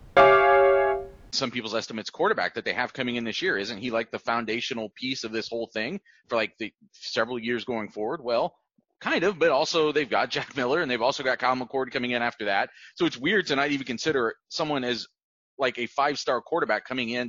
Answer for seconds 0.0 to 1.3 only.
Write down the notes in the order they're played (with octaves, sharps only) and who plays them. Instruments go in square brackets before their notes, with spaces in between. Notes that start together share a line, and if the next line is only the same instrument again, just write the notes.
[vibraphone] G4 [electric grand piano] C#5 E5 G#5 [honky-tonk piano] F5 D6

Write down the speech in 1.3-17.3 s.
some people's estimates quarterback that they have coming in this year. Isn't he like the foundational piece of this whole thing for like the several years going forward? Well, kind of, but also they've got Jack Miller and they've also got Kyle McCord coming in after that. So it's weird to not even consider someone as like a five star quarterback coming in